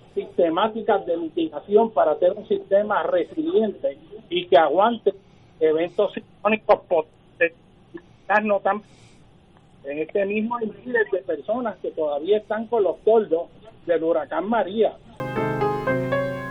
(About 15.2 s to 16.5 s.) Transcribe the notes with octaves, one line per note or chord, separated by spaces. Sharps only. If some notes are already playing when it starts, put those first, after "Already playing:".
Already playing: C3 D#3 G#3 G#4 C5
C3 D#3 G#3 A4
G#4
C3 F#3 C4 C5
C#5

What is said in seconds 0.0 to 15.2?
sistemáticas de mitigación para hacer un sistema resiliente y que aguante eventos sismónicos potentes, no tan en este mismo hay miles de personas que todavía están con los toldos del huracán María